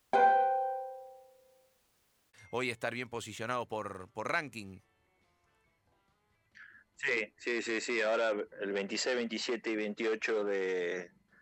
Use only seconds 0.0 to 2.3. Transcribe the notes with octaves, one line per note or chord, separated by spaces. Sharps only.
B4 C5 G5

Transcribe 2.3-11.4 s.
hoy estar bien posicionados por, por ranking. Sí, sí, sí, sí. Ahora el 26, 27 y 28 de,